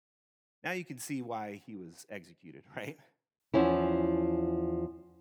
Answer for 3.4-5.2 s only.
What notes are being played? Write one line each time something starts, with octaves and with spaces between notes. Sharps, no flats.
E2 F3 C#4 E4